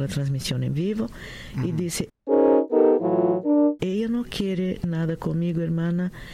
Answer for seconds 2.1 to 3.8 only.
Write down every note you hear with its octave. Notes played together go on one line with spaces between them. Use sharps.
C#4 D#4 F#4 G#4 A#4 C5
B3 D#4 G4 A4 A#4
A2 E3 F#3 E4 F4
D4 A#4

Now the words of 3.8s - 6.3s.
ella no quiere nada conmigo, hermana,